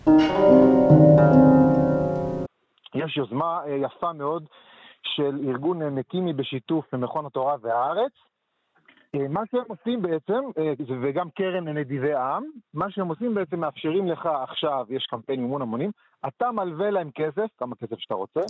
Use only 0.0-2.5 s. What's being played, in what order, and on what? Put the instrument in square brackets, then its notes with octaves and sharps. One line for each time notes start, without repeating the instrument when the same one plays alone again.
[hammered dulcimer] D#3 [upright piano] D#4
[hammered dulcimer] F#3
G3
[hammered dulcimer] F3 [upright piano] C4
[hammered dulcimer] F#3
[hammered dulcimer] D3 [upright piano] D#3
[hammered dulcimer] C#3
[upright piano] C4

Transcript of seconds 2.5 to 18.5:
יש יוזמה אה, יפה מאוד של ארגון מקימי בשיתוף מכון התורה והארץ. מה שהם עושים בעצם, וגם קרן נדיבי העם, מה שהם עושים בעצם מאפשרים לך עכשיו, יש קמפיין מימון המונים, אתה מלווה להם כסף, כמה כסף שאתה רוצה.